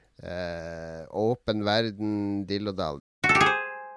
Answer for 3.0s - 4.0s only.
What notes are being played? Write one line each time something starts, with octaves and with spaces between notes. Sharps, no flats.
F#4
A4
G4
G#4
C5